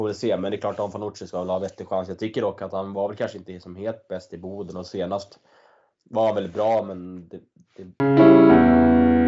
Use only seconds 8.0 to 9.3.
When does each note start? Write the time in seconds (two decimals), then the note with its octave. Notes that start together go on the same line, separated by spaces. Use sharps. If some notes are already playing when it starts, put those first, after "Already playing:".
Already playing: C#3
8.17 G3 C#4 E4
8.49 E2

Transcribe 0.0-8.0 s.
väl se. Men det är klart att Fanucci ska väl ha vettig chans. Jag tycker dock att han var väl kanske inte som helt bäst i Boden och senast var väl bra men det, det,